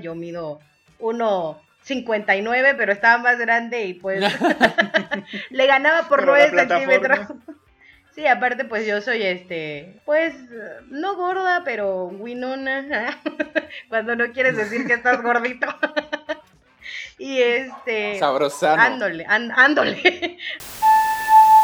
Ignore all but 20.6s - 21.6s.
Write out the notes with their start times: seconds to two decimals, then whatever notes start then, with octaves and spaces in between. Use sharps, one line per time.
20.82 A5